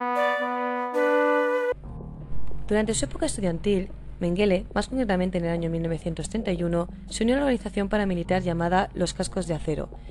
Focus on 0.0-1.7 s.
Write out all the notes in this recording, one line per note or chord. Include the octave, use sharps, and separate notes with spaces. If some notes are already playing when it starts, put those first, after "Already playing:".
Already playing: B3
D5
B3
D4 B4